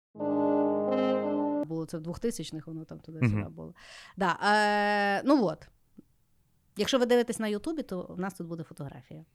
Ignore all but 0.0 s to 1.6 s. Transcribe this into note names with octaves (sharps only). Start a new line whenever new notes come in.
G#2 D#3 G#3 D4
C4
D4